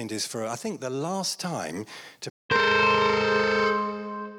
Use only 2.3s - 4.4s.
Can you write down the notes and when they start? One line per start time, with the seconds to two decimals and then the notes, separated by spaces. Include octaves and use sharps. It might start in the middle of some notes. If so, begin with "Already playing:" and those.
2.52 G#3 A4 A#4 C5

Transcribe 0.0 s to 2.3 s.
Indies for, I think, the last time to